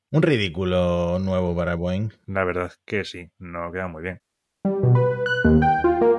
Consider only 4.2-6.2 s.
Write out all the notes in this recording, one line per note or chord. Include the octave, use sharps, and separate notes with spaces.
G3
B2
B4
F#6
D#2
G5
F4
A#3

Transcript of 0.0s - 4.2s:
Un ridículo nuevo para Boeing. La verdad que sí, no queda muy bien.